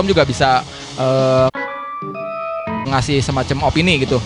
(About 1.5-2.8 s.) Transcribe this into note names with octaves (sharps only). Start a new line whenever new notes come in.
C#4 B4
D6
D3 G3
E5 D#6
F2 A2 A3 D#4 B5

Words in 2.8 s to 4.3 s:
ngasih semacam opini gitu,